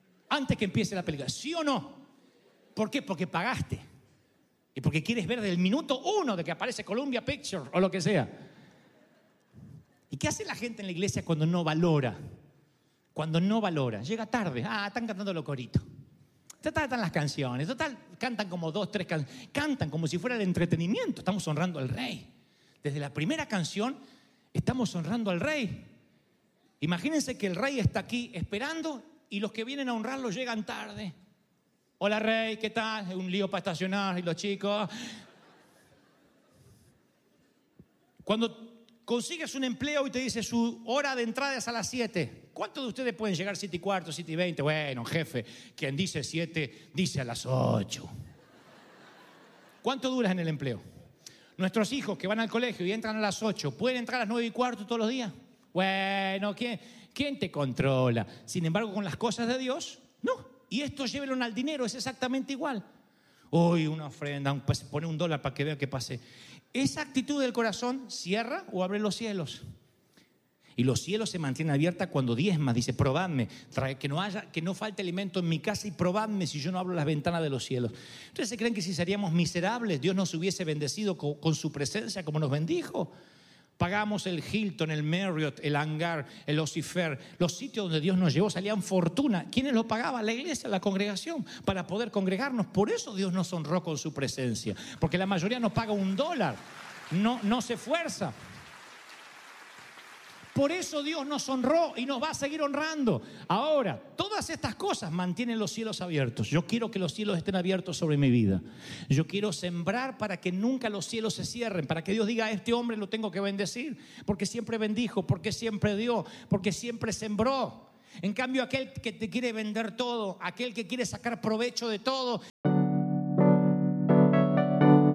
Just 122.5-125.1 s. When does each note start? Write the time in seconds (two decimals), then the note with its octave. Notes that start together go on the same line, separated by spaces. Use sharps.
122.65 D3 F#3 B3 D4 D5 F#5
123.38 D3 F#3 B3 D4
124.09 D3 F#3 B3 D4 C#5 E5
124.33 C#5 E5
124.57 D5 F#5
124.81 D3 F#3 B3 D4 D5 F#5